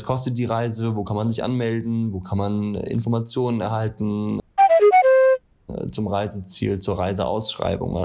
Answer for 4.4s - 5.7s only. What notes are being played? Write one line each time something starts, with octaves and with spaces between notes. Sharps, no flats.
G5
E5
G#4
F#5
C5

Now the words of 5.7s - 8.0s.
äh, zum Reiseziel, zur Reiseausschreibung?